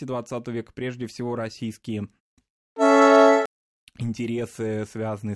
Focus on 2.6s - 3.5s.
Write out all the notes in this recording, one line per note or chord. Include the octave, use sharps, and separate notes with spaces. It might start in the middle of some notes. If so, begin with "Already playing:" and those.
C#4 A4 E5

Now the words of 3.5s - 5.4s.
интересы, связанные